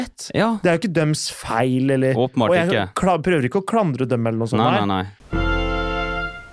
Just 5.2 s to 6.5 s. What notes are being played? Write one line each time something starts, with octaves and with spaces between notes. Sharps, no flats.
F1 E3 C4 A4 F5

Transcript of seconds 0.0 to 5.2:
rett. Ja, Det er jo ikke deres feil, eller åpenbart Og jeg ikke. kla- prøver ikke å klandre dem, eller noe sånt. Nei, nei, nei.